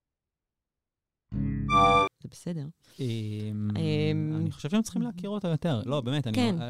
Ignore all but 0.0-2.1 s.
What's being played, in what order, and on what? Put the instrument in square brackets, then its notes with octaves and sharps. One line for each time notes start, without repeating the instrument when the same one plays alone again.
[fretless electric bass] A1 G#2 C#3
[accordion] G2 D6